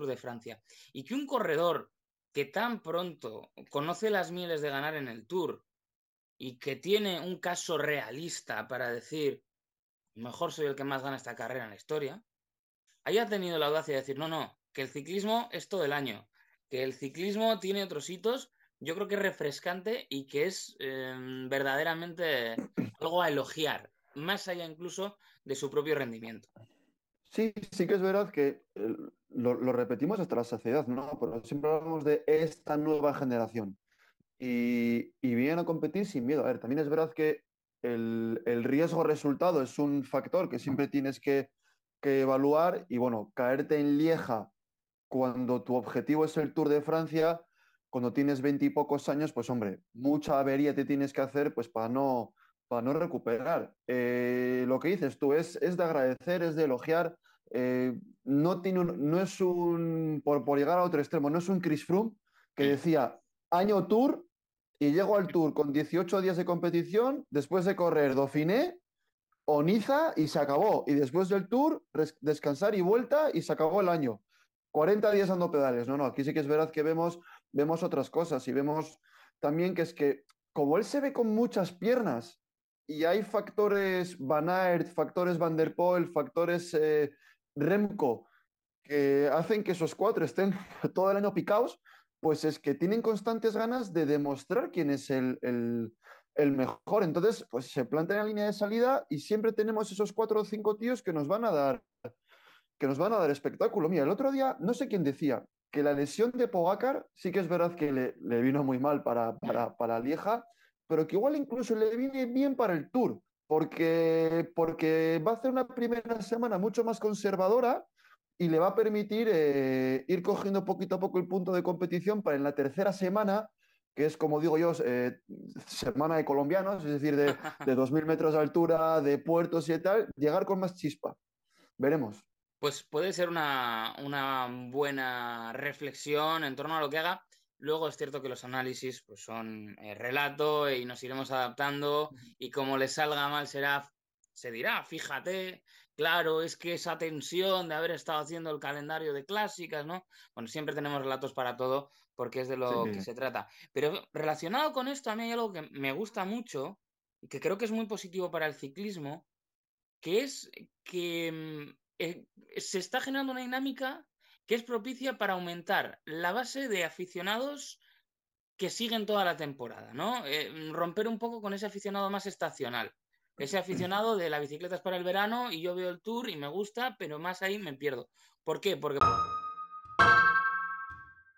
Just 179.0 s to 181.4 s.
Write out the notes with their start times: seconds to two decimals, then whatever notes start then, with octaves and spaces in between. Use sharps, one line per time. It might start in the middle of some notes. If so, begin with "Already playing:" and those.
179.01 D#6
179.99 C#6 E6 G6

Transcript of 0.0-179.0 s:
de Francia. Y que un corredor que tan pronto conoce las mieles de ganar en el Tour y que tiene un caso realista para decir, mejor soy el que más gana esta carrera en la historia, haya tenido la audacia de decir, no, no, que el ciclismo es todo el año, que el ciclismo tiene otros hitos, yo creo que es refrescante y que es em, verdaderamente algo a elogiar, más allá incluso de su propio rendimiento. Sí, sí que es verdad que lo, repetimos hasta la saciedad, ¿no? Pero siempre hablamos de esta nueva generación. Y, vienen a competir sin miedo. A ver, también es verdad que el, riesgo resultado es un factor que siempre tienes que, evaluar. Y bueno, caerte en Lieja cuando tu objetivo es el Tour de Francia, cuando tienes veintipocos años, pues hombre, mucha avería te tienes que hacer pues para no, para no recuperar. Eh, lo que dices tú es, es de agradecer, es de elogiar eh, no, tiene no es un, por, llegar a otro extremo, no es un Chris Froome que decía año Tour y llego al Tour con 18 días de competición, después de correr Dauphiné o Niza y se acabó. Y después del Tour, descansar y vuelta y se acabó el año. 40 días dando pedales. No, no, aquí sí que es verdad que vemos, vemos otras cosas y vemos también que es que como él se ve con muchas piernas y hay factores Van Aert, factores Van der Poel, factores eh, Remco, que hacen que esos cuatro estén todo el año picados, pues es que tienen constantes ganas de demostrar quién es el, mejor. Entonces, pues se plantea la línea de salida y siempre tenemos esos cuatro o cinco tíos que nos van a dar que nos van a dar espectáculo. Mira, el otro día, no sé quién decía, que la lesión de Pogacar sí que es verdad que le, le vino muy mal para, para, para Lieja, pero que igual incluso le viene bien para el Tour, porque, porque va a hacer una primera semana mucho más conservadora y le va a permitir eh, ir cogiendo poquito a poco el punto de competición para en la tercera semana, que es como digo yo, eh, semana de colombianos, es decir, de, de 2.000 metros de altura, de puertos y tal, llegar con más chispa. Veremos. Pues puede ser una, una buena reflexión en torno a lo que haga. Luego es cierto que los análisis pues, son eh, relato y nos iremos adaptando y como les salga mal será, se dirá, fíjate, claro, es que esa tensión de haber estado haciendo el calendario de clásicas, ¿no? Bueno, siempre tenemos relatos para todo porque es de lo Sí. que se trata. Pero relacionado con esto, a mí hay algo que me gusta mucho y que creo que es muy positivo para el ciclismo, que es que mm, eh, se está generando una dinámica que es propicia para aumentar la base de aficionados que siguen toda la temporada, ¿no? Eh, romper un poco con ese aficionado más estacional. Ese aficionado de la bicicleta es para el verano y yo veo el tour y me gusta, pero más ahí me pierdo. ¿Por qué? Porque